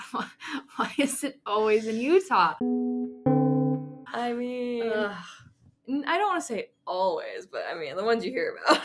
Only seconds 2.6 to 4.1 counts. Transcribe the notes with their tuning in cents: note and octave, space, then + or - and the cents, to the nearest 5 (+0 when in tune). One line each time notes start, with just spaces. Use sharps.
B3 +0 G#4 +0
D3 +0 C4 +0 B4 +35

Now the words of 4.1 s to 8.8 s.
I mean, Ugh, I don't want to say always, but I mean, the ones you hear about.